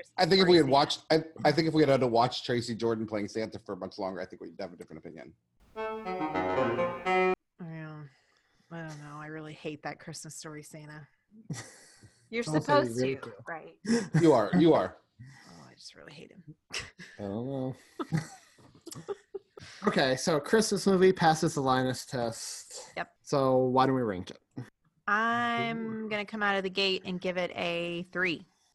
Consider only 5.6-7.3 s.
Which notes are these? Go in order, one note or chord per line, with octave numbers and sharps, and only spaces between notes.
A3
F#3
D#3
F#2
F#2
C3
A#2
F3
F#3